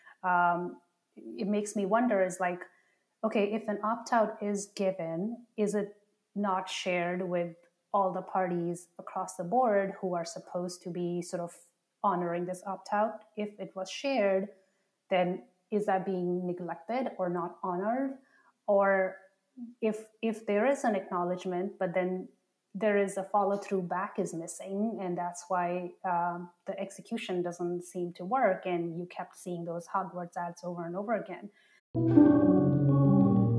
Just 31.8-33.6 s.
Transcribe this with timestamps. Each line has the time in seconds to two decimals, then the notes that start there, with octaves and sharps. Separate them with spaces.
31.95 B2 E4
32.11 G4
32.16 D4
32.26 C#4
32.42 F#3
32.58 C#3
32.73 C#3
32.89 C#4
33.05 G3
33.21 A#2
33.36 A#2